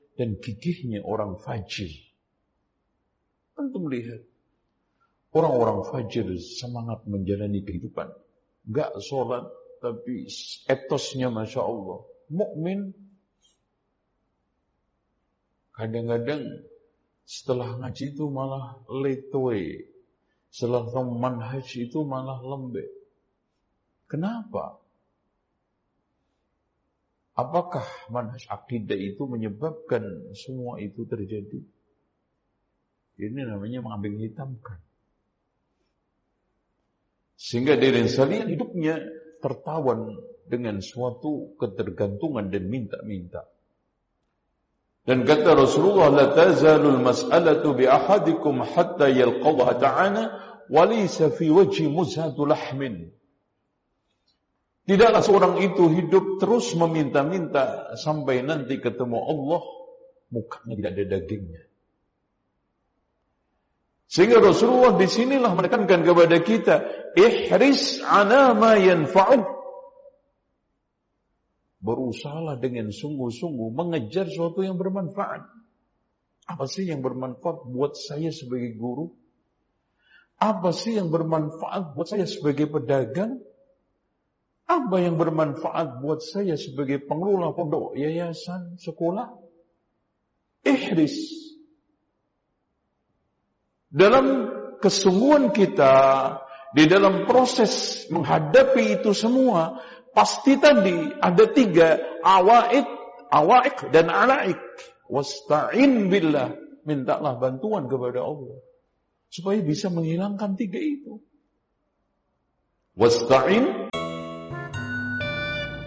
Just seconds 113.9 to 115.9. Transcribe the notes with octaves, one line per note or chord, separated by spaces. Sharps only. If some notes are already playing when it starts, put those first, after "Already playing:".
E2 E5 C#6
C#3 F4
G#2 B3 A#5 F#6
A1 C3 E3 D5